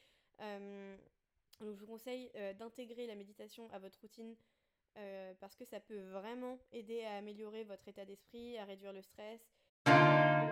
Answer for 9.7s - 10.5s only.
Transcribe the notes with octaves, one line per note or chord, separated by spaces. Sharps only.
D3 A#3 D#4 F4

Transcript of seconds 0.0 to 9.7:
donc je vous conseille d'intégrer la méditation à votre routine parce que ça peut vraiment aider à améliorer votre état d'esprit, à réduire le stress